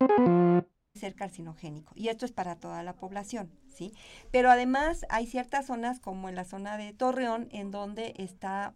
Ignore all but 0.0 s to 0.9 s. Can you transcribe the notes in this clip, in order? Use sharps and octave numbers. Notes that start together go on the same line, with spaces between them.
C4
G#4
B3
F3